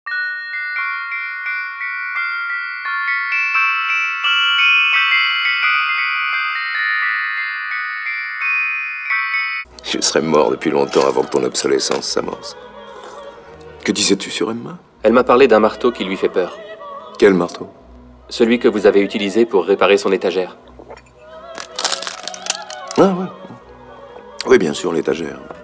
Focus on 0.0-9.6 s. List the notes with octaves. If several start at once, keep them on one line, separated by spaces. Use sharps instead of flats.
D6 F#6 A#6
C7
C#6 F6 C7 D7
C7 D7
D6 F#6 C7 D7
B6 C#7
D6 F6 C7
B6
C#6 F6 A6
B6 C#7
D7 E7
C#6 E6 G6 D7 E7
D7 E7
D6 F6 E7 F#7
C#7 D#7
C#6 E6 G6 B6 C#7
C7
C7
B6 C#7
D#6 F#6 C7 D7
C7
B6 C#7
D#6 G6 C7
A#6
A6
A#6
D6 F#6 B6
C7
D#6 F#6 B6 C#7
C7 D7
C#6 E6 G6 C#7 D#7
D7
C#6 E6 G6 B6 C#7
B6 C#7